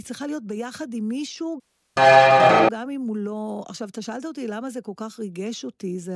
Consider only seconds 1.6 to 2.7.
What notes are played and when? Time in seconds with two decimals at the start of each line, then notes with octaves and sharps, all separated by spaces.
1.97 C3
2.31 C3
2.40 B2
2.49 A2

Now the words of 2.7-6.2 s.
גם אם הוא לא... עכשיו, אתה שאלת אותי למה זה כל כך ריגש אותי, זה